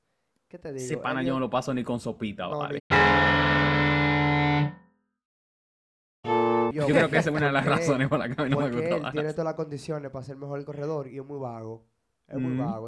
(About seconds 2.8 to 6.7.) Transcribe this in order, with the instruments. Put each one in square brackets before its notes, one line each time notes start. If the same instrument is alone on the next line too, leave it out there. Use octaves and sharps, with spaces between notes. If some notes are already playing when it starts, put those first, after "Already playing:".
[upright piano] E1 G#4 B6 [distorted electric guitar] D3 C5
[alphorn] A#2 [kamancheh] A4